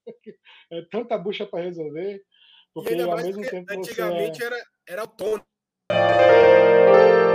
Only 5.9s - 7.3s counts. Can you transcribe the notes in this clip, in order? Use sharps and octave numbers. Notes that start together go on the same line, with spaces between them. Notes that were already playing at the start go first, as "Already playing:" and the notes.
Already playing: A2 F3 D5 D#5 F5 G5
D5
C5
A#4
C5
G4
A4